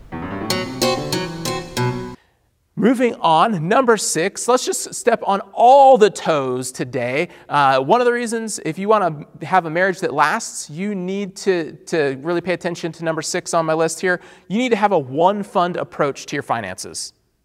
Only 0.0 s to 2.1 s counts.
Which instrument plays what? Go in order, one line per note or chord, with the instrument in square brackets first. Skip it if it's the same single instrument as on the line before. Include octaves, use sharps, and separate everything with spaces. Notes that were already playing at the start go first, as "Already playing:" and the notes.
[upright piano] E2
F#2
G2
A2
[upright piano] B2 [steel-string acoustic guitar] F#3
[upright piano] C3
[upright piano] C3 [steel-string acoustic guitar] C4 F#4
[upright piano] D3
[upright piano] E3 [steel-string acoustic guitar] F#3
[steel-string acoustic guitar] C4 F#4
[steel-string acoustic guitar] B2 [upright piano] F#3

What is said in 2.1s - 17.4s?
Moving on, number six, let's just step on all the toes today. Uh, one of the reasons, if you want to have a marriage that lasts, you need to, to really pay attention to number six on my list here. You need to have a one fund approach to your finances.